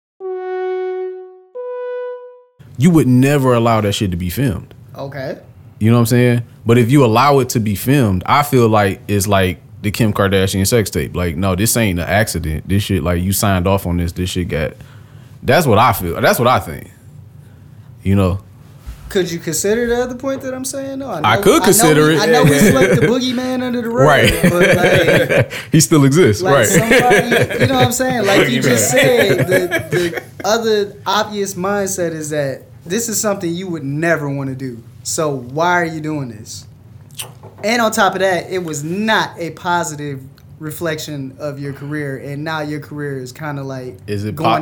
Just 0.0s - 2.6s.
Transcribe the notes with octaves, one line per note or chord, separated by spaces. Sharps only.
F#4
B4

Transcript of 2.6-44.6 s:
you would never allow that shit to be filmed. okay You know what I'm saying? But if you allow it to be filmed, I feel like it's like the Kim Kardashian sex tape. Like, no, this ain't an accident. This shit, like, you signed off on this. This shit got. That's what I feel. That's what I think. You know, Could you consider the other point that I'm saying? No, I could consider we, it. I know we swept the boogeyman under the rug, Right. But like, he still exists, like right? somebody, you know what I'm saying? Like you just said, the, the other obvious mindset is that this is something you would never want to do. So why are you doing this? And on top of that, it was not a positive reflection of your career, and now your career is kind of like is it going